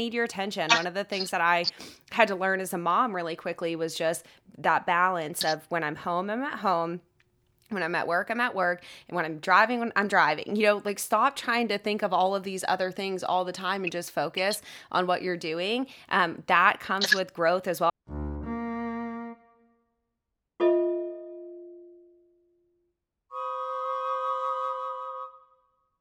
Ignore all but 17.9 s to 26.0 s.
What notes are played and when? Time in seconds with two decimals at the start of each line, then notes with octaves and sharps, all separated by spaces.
18.08 D2
18.45 A#3
20.60 F4 A4 C5 D#5 E5
23.31 C5 B5 C#6 D#6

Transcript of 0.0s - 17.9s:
need your attention. One of the things that I had to learn as a mom really quickly was just that balance of when I'm home, I'm at home when I'm at work, I'm at work. And when I'm driving, I'm driving. You know, like stop trying to think of all of these other things all the time and just focus on what you're doing. Um, that comes with growth as well.